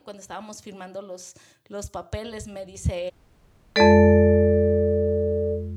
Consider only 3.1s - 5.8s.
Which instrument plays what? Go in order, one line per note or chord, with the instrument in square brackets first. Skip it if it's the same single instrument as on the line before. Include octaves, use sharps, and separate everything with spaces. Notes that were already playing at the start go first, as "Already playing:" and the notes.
[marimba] F2 G#3 [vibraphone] A4 D5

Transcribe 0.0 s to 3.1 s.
y cuando estábamos firmando los, los papeles me dice